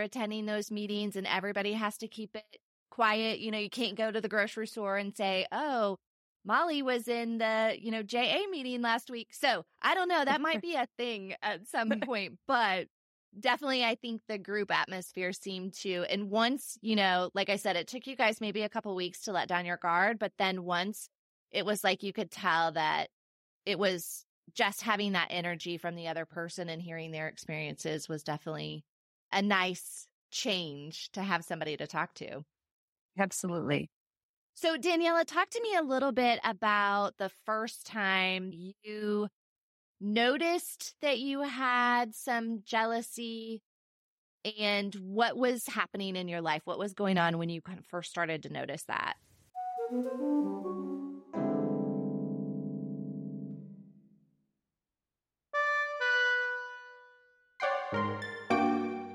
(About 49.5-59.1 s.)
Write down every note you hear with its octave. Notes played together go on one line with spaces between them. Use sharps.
F#5
A#4
B3
C5
D4
G3
F#4
C#4
D3 E3 G3 G#3 C4 E4
D5
B4
C#5 D5 F#5 G5 C6
G#2 A#4 C6
A6
G2 A#3 F#4 G5 D6 D7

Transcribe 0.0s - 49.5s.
attending those meetings and everybody has to keep it quiet. You know, you can't go to the grocery store and say, Oh, Molly was in the, you know, JA meeting last week. So I don't know. That might be a thing at some point, but definitely I think the group atmosphere seemed to, and once, you know, like I said, it took you guys maybe a couple weeks to let down your guard, but then once it was like you could tell that it was just having that energy from the other person and hearing their experiences was definitely a nice change to have somebody to talk to. Absolutely. So, Daniela, talk to me a little bit about the first time you noticed that you had some jealousy and what was happening in your life? What was going on when you kind of first started to notice that?